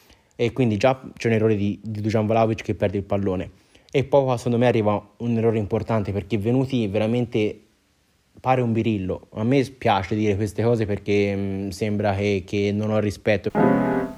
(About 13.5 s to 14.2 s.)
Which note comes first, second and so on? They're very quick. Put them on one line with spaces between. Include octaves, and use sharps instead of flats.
G#3 F3 B3 C3 C#4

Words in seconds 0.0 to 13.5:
e quindi già c'è un errore di, di Dujan Vlaovic che perde il pallone. E poi secondo me arriva un errore importante perché venuti veramente pare un birillo. A me piace dire queste cose perché mh, mm, sembra che, che, non ho rispetto